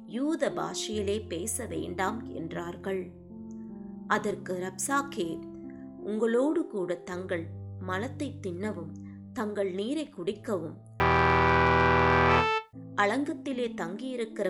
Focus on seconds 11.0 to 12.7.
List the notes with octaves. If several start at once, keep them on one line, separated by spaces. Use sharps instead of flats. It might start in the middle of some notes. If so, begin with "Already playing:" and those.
Already playing: E2 B2 G4
A4